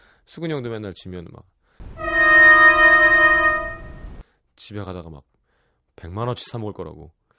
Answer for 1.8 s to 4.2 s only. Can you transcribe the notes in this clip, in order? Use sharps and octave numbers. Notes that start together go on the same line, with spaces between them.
E4 F4 D#5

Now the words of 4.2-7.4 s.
집에 가다가 막 100만 원치 사 먹을 거라고.